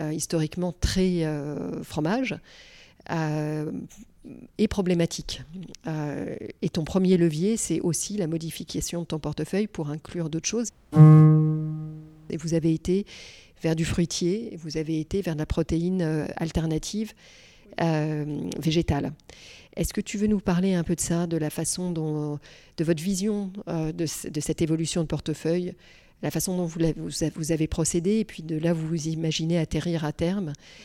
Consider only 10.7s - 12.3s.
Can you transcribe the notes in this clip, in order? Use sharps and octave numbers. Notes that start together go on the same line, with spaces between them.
D#3